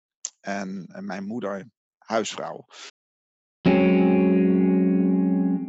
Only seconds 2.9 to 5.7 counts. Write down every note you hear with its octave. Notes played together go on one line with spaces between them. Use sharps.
F#3 G#3 C4 C#4